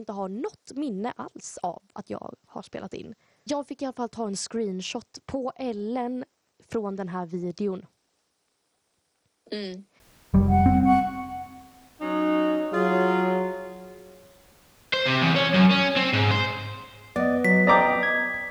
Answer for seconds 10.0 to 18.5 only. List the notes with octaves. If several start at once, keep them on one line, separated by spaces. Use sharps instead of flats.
F1 G3
F#5
C4
F#5 C#6
F#3 C#4 D#4
F#3 F4 G#4
C5
C3
E2
C#4
F#2
C#4
C4
G#2
C5
B3 D5 D#5
F#3 B6
D5 D#5 G5 A#5 D6
G#6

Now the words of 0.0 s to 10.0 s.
inte har något minne alls av att jag har spelat in. Jag fick i alla fall ta en screenshot på Ellen från den här videon. Mm.